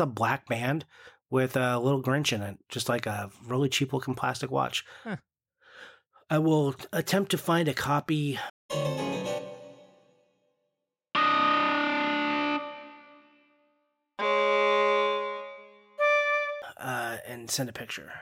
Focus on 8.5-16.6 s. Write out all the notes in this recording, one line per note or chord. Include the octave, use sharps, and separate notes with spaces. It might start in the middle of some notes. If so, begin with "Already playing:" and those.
D2 D#3 G3 A#4 C#5 C6
F2 A4 C5
A1 F#2 A2 F3 G#4
F#2 B2 D#4
B2 F3 D4 F#4 G4
D4 D#5
G#3 C#5
D5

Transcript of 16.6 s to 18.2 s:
uh, and send a picture,